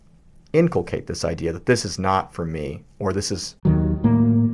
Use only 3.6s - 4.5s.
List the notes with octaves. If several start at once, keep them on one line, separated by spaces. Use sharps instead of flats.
D#2 D#3 F#3
A2 A#3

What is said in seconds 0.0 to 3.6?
inculcate this idea that this is not for me or this is